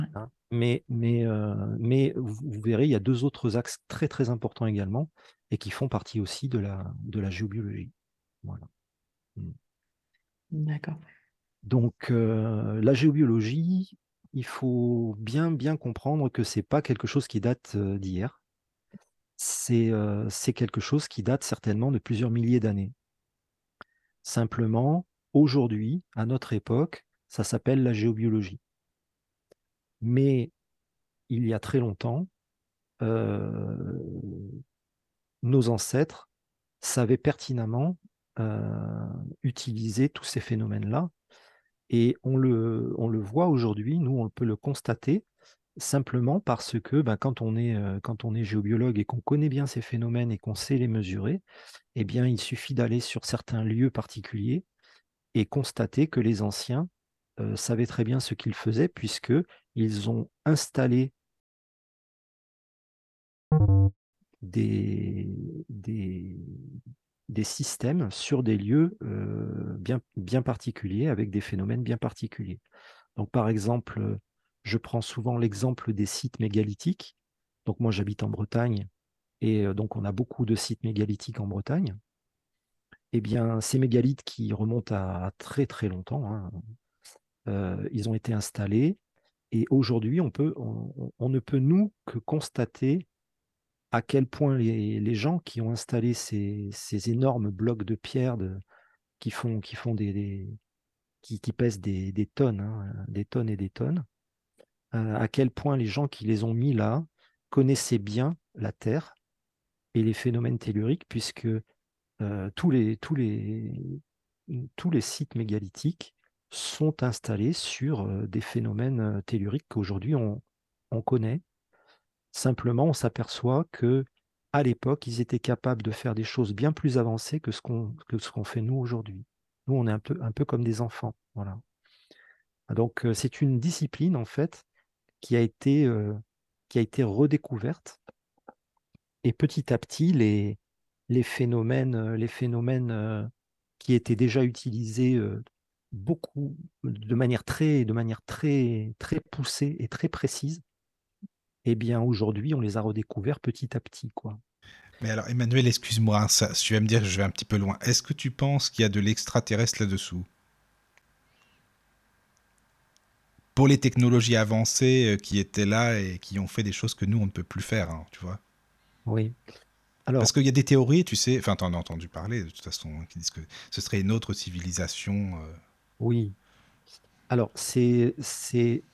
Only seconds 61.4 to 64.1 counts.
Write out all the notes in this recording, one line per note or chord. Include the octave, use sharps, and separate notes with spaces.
D#3
G#2
G2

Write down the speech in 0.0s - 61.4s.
hein. Mais, mais, euh, mais vous, vous verrez, il y a deux autres axes très très importants également et qui font partie aussi de la, de la géobiologie. Voilà. D'accord. Donc, euh, la géobiologie, il faut bien, bien comprendre que c'est pas quelque chose qui date euh, d'hier. C'est euh, c'est quelque chose qui date certainement de plusieurs milliers d'années. Simplement, aujourd'hui, à notre époque, ça s'appelle la géobiologie. Mais il y a très longtemps, euh, nos ancêtres savaient pertinemment euh, utiliser tous ces phénomènes-là. Et on le, voit aujourd'hui, nous, on peut le constater simplement parce que ben, quand, on est, euh, quand on est géobiologue et qu'on connaît bien ces phénomènes et qu'on sait les mesurer, eh bien, il suffit d'aller sur certains lieux particuliers et constater que les anciens savaient très bien ce qu'ils faisaient puisqu'ils ont installé